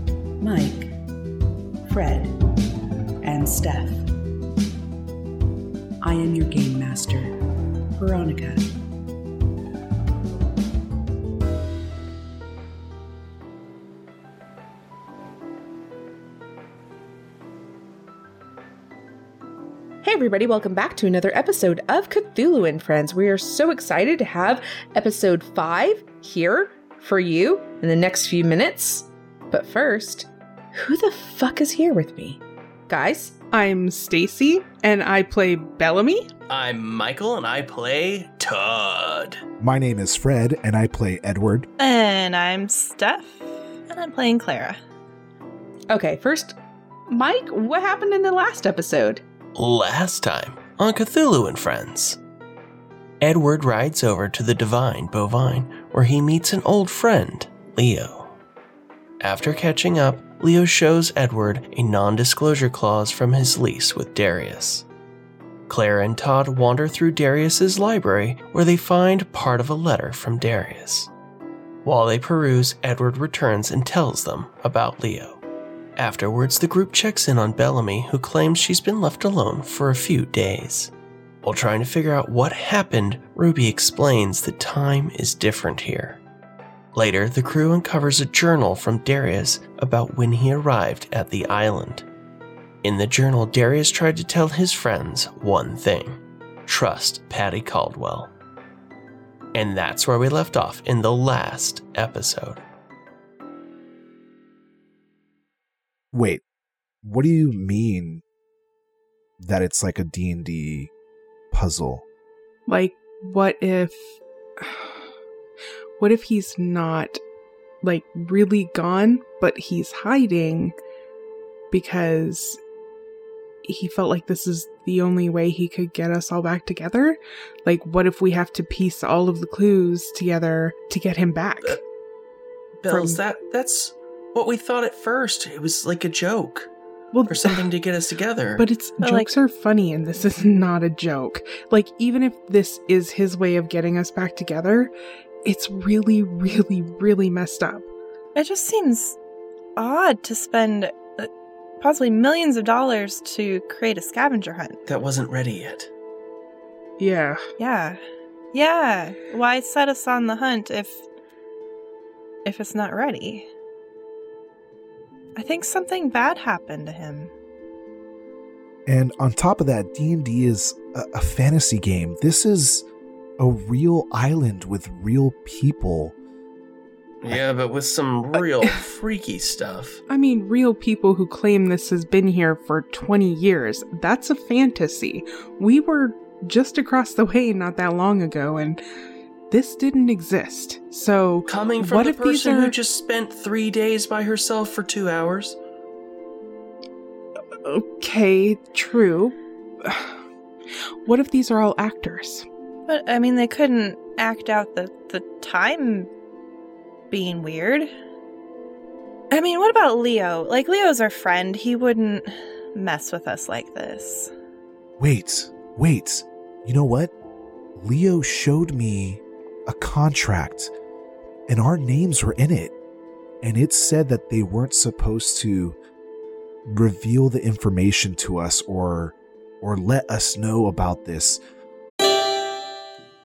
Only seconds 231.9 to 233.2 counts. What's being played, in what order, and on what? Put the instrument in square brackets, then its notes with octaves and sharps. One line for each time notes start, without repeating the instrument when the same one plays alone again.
[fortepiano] G4 [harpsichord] D5 E5 G5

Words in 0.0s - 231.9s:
Mike, Fred, and Steph. I am your game master, Veronica. Everybody, welcome back to another episode of Cthulhu and Friends. We are so excited to have episode five here for you in the next few minutes. But first, who the fuck is here with me? Guys? I'm Stacy, and I play Bellamy. I'm Michael, and I play Todd. My name is Fred, and I play Edward. And I'm Steph, and I'm playing Clara. Okay, first, Mike, what happened in the last episode? Last time on Cthulhu and Friends, Edward rides over to the Divine Bovine where he meets an old friend, Leo. After catching up, Leo shows Edward a non disclosure clause from his lease with Darius. Claire and Todd wander through Darius's library where they find part of a letter from Darius. While they peruse, Edward returns and tells them about Leo. Afterwards, the group checks in on Bellamy, who claims she's been left alone for a few days. While trying to figure out what happened, Ruby explains that time is different here. Later, the crew uncovers a journal from Darius about when he arrived at the island. In the journal, Darius tried to tell his friends one thing trust Patty Caldwell. And that's where we left off in the last episode. Wait, what do you mean that it's like a D&D puzzle? Like, what if. What if he's not, like, really gone, but he's hiding because he felt like this is the only way he could get us all back together? Like, what if we have to piece all of the clues together to get him back? Uh, Bells, From- that that's what we thought at first. It was like a joke well, or something to get us together. But it's But, like- jokes are funny, and this is not a joke. Like, even if this is his way of getting us back together, it's really, really, really messed up. It just seems odd to spend uh, possibly millions of dollars to create a scavenger hunt. that wasn't ready yet. Yeah. Yeah. Yeah. Why set us on the hunt if if it's not ready? I think something bad happened to him. And on top of that, D&D is a, a fantasy game. This is a real island with real people. Yeah, but with some uh, real freaky stuff. I mean, real people who claim this has been here for 20 years. That's a fantasy. We were just across the way not that long ago, and this didn't exist. So, Coming from what the if these person are who just spent three days by herself for two hours. okay, true. What if these are all actors? But I mean they couldn't act out the the time being weird. I mean, what about Leo? Like Leo's our friend. He wouldn't mess with us like this. Wait, wait. You know what? Leo showed me a contract, and our names were in it. And it said that they weren't supposed to reveal the information to us or or let us know about this.